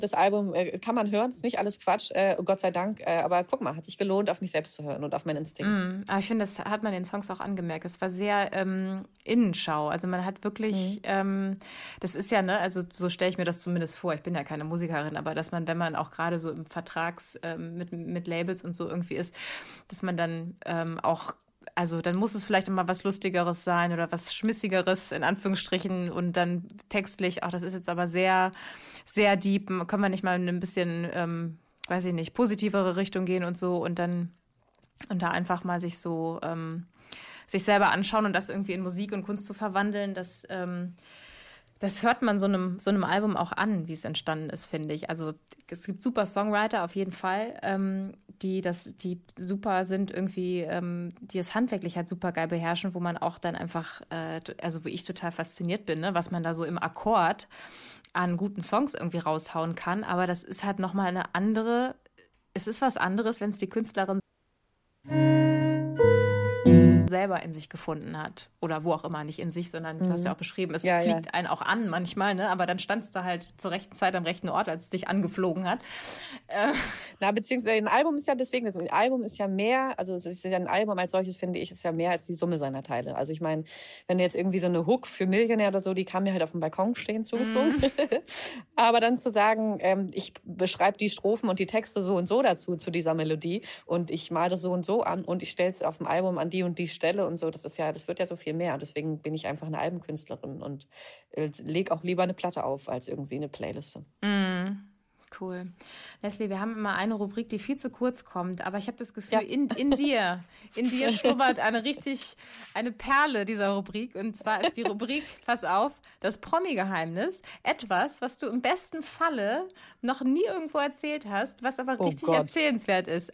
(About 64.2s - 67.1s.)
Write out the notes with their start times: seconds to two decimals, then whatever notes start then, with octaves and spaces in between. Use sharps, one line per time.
65.08 C#3 D#4
65.99 G#2 A#4 B4
66.66 G2 E3 F3 B3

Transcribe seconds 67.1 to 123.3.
selber in sich gefunden hat. Oder wo auch immer, nicht in sich, sondern du hast ja mhm. auch beschrieben, es ja, fliegt ja. einen auch an manchmal, ne? Aber dann standst du halt zur rechten Zeit am rechten Ort, als es dich angeflogen hat. Äh. Na, beziehungsweise ein Album ist ja deswegen, ein Album ist ja mehr, also es ist ja ein Album als solches, finde ich, ist ja mehr als die Summe seiner Teile. Also ich meine, wenn jetzt irgendwie so eine Hook für Millionär oder so, die kam mir halt auf dem Balkon stehen zugeflogen. Mm. Aber dann zu sagen, ähm, ich beschreibe die Strophen und die Texte so und so dazu, zu dieser Melodie und ich male das so und so an und und ich stelle es auf dem Album an die und die Stelle und so. Das ist ja, das wird ja so viel mehr. Deswegen bin ich einfach eine Albenkünstlerin und äh, leg auch lieber eine Platte auf als irgendwie eine Playliste. Mm. Cool. Leslie, wir haben immer eine Rubrik, die viel zu kurz kommt, aber ich habe das Gefühl, ja. in, in dir, in dir schlummert eine richtig, eine Perle dieser Rubrik. Und zwar ist die Rubrik, pass auf, das Promi-Geheimnis. Etwas, was du im besten Falle noch nie irgendwo erzählt hast, was aber oh richtig Gott. erzählenswert ist.